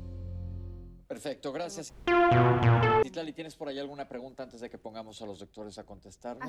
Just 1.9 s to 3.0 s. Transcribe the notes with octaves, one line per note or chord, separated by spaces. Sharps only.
F4
B2
A#2
A4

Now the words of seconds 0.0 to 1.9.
Perfecto, gracias.